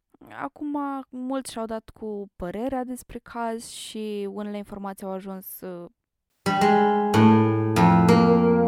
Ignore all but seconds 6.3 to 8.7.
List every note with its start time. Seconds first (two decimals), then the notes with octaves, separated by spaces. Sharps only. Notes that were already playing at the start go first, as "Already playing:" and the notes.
6.46 G3
6.61 G#3
7.14 A2
7.76 F2
8.08 A#3